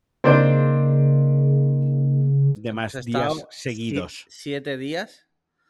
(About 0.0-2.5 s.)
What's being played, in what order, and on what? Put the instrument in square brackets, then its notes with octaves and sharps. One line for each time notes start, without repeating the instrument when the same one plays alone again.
[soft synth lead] C#3 [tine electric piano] A#3 D#4 [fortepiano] C4 D4 C5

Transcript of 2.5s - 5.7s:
De más días seguidos. sie- Siete días,